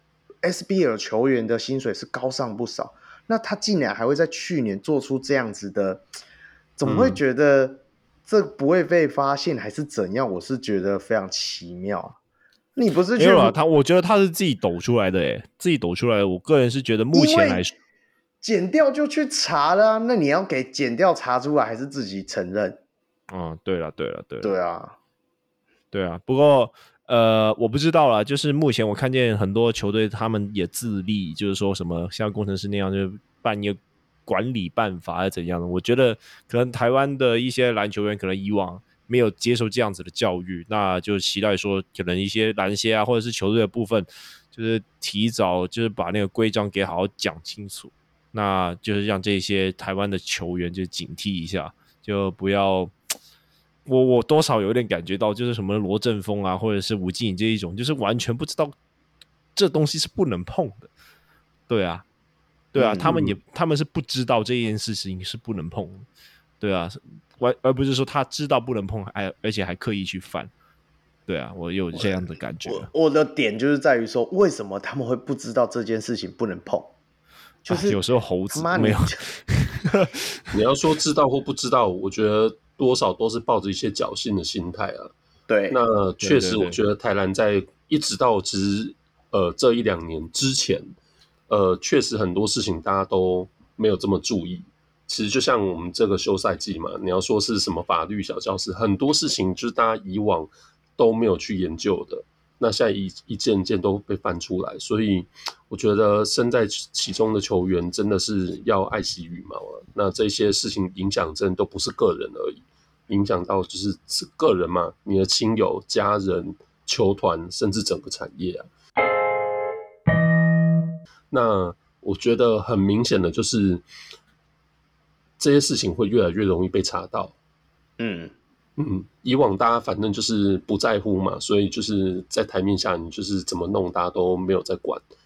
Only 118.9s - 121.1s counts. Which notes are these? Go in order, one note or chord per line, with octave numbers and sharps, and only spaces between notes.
G#4 A4 C5 D#5 F5 G#5
E3 D#5